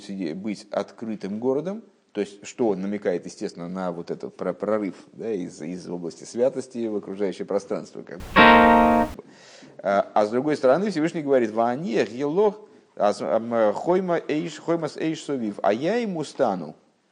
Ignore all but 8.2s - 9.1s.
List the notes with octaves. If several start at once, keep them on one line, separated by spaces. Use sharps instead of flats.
A#3 D#4 A4 A#4 C5 C#5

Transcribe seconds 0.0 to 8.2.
сидеть, быть открытым городом, то есть, что намекает, естественно, на вот этот прорыв да, из, из области святости в окружающее пространство. Как